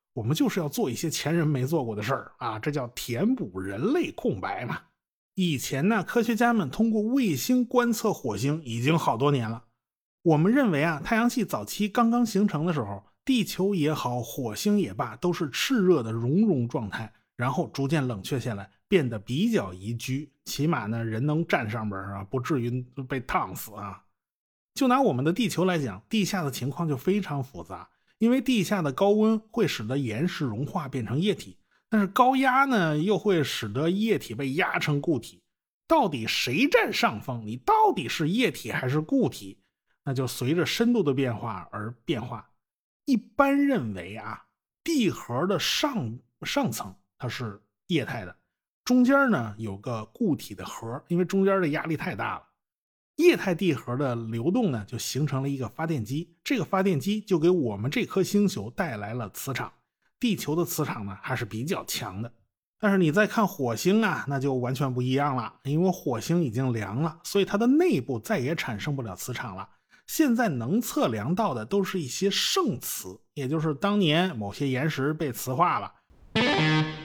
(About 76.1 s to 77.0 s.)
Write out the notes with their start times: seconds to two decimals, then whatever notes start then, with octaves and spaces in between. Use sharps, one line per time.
76.36 A3
76.41 B3
76.47 D4
76.52 G4
76.58 D#3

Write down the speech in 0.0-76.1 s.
我们就是要做一些前人没做过的事儿啊，这叫填补人类空白嘛。以前呢，科学家们通过卫星观测火星已经好多年了。我们认为啊，太阳系早期刚刚形成的时候，地球也好，火星也罢，都是炽热的熔融状态，然后逐渐冷却下来，变得比较宜居，起码呢，人能站上边啊，不至于被烫死啊。就拿我们的地球来讲，地下的情况就非常复杂，因为地下的高温会使得岩石融化变成液体。但是高压呢，又会使得液体被压成固体。到底谁占上风？你到底是液体还是固体？那就随着深度的变化而变化。一般认为啊，地核的上上层它是液态的，中间呢有个固体的核，因为中间的压力太大了。液态地核的流动呢，就形成了一个发电机。这个发电机就给我们这颗星球带来了磁场。地球的磁场呢还是比较强的，但是你再看火星啊，那就完全不一样了。因为火星已经凉了，所以它的内部再也产生不了磁场了。现在能测量到的都是一些剩磁，也就是当年某些岩石被磁化了